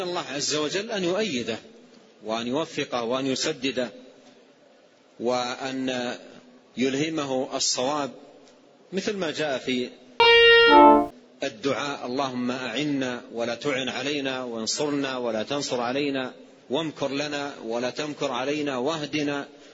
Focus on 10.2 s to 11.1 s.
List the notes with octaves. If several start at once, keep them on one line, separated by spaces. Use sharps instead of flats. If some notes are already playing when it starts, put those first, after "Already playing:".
Already playing: A#4
A3 D4 F4 A4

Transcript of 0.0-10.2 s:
الله عز وجل أن يؤيده. وأن يوفقه وأن يسدده وأن يلهمه الصواب مثل ما جاء في